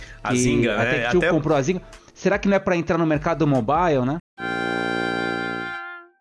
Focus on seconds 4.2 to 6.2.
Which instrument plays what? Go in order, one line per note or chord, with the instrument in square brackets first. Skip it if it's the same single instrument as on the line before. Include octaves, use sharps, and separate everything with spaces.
[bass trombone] A#1 [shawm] F4 [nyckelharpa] G5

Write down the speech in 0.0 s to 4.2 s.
A Zinga, até né? Que até... comprou a Zinga. Será que não é para entrar no mercado mobile, né?